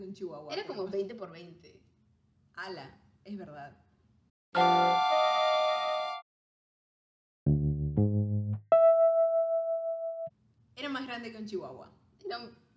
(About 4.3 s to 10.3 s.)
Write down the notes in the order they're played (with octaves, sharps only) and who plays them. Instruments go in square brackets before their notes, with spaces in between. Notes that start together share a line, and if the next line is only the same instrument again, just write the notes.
[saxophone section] G2 F3 [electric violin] F5 D6 [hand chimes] F#5 A5 F6
[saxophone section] D#5
[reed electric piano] D2
G#2
E5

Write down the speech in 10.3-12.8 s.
Era más grande que un chihuahua. Era